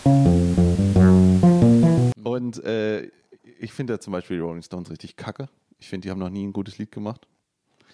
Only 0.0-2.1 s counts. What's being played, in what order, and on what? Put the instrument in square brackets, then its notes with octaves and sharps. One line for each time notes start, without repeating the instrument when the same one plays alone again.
[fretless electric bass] C#3
F2
F2
G2
F#2
F3
A#2
E3
B2